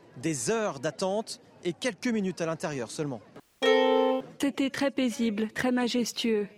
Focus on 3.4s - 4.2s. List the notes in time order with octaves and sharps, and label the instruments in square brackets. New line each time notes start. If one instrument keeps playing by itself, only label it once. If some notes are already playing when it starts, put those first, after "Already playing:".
[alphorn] C4 [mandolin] A4 A#4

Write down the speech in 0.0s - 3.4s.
des heures d'attente et quelques minutes à l'intérieur seulement.